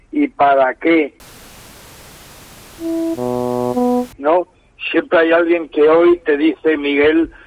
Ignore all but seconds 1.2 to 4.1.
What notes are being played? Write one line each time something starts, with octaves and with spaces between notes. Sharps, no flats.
E4
B2
B3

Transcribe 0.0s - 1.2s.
¿Y para qué?